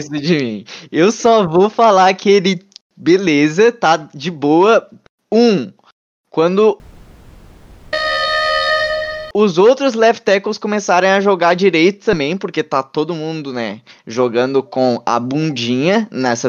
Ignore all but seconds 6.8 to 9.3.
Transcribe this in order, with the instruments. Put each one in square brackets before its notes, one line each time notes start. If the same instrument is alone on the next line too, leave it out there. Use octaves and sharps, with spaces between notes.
[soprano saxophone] D#5